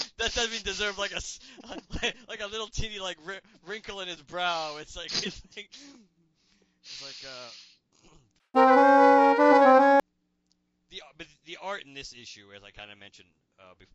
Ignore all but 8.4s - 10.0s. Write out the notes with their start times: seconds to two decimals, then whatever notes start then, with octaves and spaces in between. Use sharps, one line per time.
8.55 C4 A#4
8.66 C5
8.70 B4
8.76 C#4
8.83 C5
8.97 B4
9.18 A#4
9.38 D4 B4
9.51 C#4
9.60 C#5
9.65 C4
9.72 C5
9.78 C#4 C#5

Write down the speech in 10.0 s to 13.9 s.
the but the art in this issue, as I kind of mentioned uh,